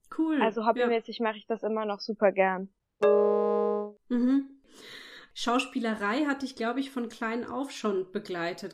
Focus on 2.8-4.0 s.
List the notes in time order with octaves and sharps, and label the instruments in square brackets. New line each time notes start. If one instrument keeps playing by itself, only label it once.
[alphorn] G#3 [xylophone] G#4 D5 [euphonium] A#4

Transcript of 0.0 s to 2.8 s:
Cool. Also hobbymäßig ja. mache ich das immer noch super gern.